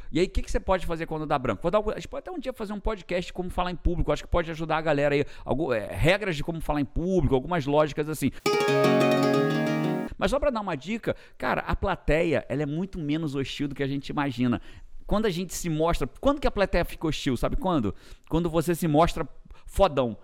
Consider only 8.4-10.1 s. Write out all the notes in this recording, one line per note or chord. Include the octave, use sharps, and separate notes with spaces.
G#4
A#4
C#5
C#3 D#5
F#3 A#3 C#4 D#5
F#3 D#5
D#5
C#4
G#4
D#3 G#4
A#3 D#4 G#4
D#3 A#4
F#3 C#4